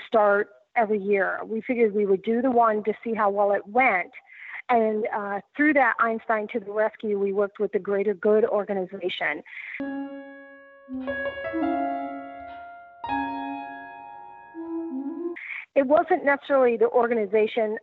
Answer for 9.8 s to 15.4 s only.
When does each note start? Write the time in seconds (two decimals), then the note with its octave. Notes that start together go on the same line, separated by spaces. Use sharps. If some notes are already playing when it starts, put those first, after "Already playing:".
Already playing: C#4 C#5
10.89 C4
11.07 C#5
11.25 C#5
11.44 E5
11.53 E4
11.62 C#4 F5
13.04 A#5
13.09 C#4 G#5
14.55 E4
14.90 C4
14.99 C#4
15.09 E4
15.19 F4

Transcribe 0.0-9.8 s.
start every year. We figured we would do the one to see how well it went and uh, through that Einstein to the Rescue, we worked with the Greater Good organization.